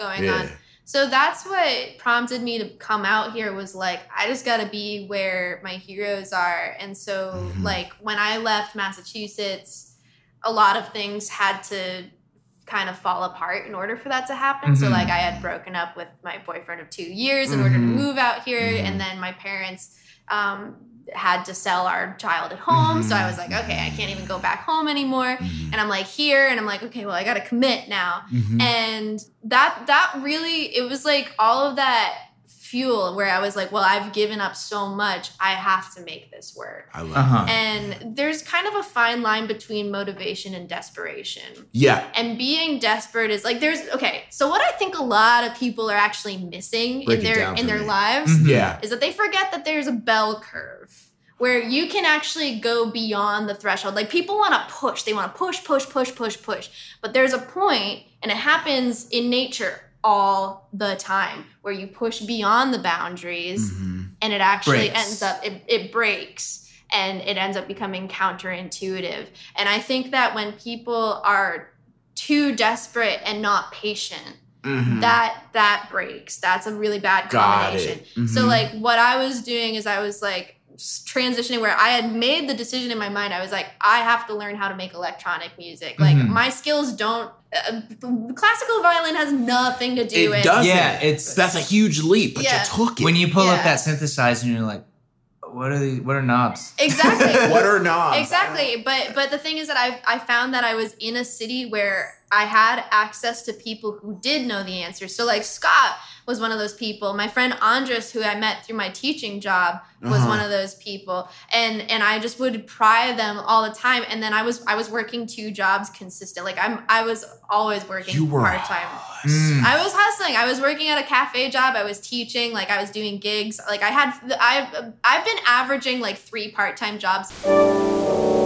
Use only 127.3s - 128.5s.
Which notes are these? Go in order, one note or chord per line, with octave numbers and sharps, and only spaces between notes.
A2 G3 D4 D5
G2 D#3 F#3 A3 D5